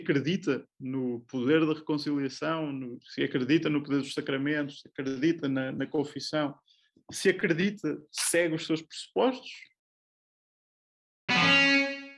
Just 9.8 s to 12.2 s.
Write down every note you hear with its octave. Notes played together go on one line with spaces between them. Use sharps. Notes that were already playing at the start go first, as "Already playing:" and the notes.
B3
F3
C#4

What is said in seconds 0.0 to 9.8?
acredita no poder da reconciliação, no, se acredita no poder dos sacramentos, se acredita na, na confissão, se acredita, segue os seus pressupostos,